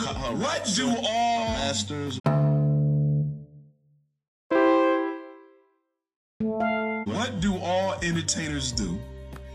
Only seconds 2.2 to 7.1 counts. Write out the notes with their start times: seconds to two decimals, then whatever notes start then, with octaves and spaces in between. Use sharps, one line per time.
2.26 D2
4.51 E4 G4 C5
6.40 A3
6.60 F5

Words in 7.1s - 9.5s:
What do all entertainers do